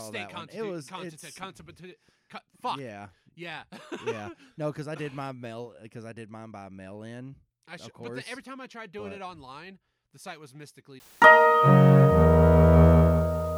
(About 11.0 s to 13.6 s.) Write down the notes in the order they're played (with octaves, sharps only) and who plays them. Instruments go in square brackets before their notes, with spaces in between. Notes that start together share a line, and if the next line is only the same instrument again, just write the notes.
[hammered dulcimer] A#4 D#5
[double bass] C#3 F#3
E2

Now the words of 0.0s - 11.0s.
state one. It constitution. was- Constitu- constitu- co- fuck. Yeah. Yeah. Yeah. No, cuz I did my mail cuz I did mine by mail in. I Of should, but course, the, every time I tried doing but- it online, the site was mystically